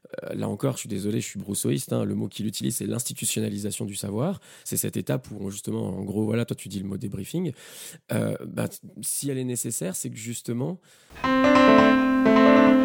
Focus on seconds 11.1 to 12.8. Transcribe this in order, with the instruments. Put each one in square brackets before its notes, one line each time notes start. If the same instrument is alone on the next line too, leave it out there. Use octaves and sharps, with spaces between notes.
[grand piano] C4
D4
C4
A3
C4
A3
C4
D4
D4
C4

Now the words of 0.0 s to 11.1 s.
euh, là encore, je suis désolé, je suis broussoïste. Hein, le mot qu'il utilise, c'est l'institutionnalisation du savoir. C'est cette étape où, justement, en gros, voilà, toi, tu dis le mot débriefing. Euh, bah, si elle est nécessaire, c'est que justement,